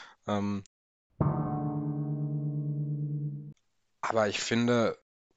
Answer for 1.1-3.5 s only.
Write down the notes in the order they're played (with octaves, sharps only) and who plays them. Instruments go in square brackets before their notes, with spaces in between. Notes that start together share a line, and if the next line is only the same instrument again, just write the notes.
[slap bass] D3 D#3 G#3 A3